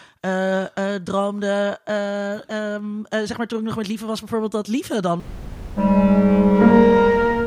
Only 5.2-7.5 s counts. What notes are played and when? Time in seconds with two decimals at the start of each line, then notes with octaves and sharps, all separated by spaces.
5.76 G#2 G3 G#3
6.61 A#3 A#4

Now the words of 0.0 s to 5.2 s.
eh, eh, droomde. eh, ehm, eh, zeg maar toen ik nog met Lieve was, bijvoorbeeld dat Lieve dan